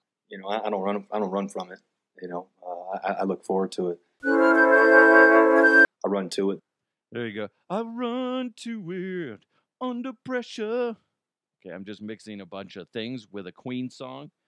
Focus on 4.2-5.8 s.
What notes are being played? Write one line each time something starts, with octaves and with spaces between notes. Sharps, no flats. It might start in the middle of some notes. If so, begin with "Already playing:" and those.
C#4 E4 A4 C5 F#6
F6
G6
G6
G#6
G6